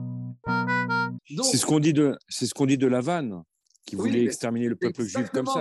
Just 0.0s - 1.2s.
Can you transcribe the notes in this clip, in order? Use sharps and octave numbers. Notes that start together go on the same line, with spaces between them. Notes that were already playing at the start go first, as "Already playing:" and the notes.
Already playing: B2 F#3 B3
B2 F#3 B3 A#4
B4
A#4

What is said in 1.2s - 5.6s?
C'est ce qu'on dit de, c'est ce qu'on dit de Lavanne qui voulait exterminer le peuple juif comme ça.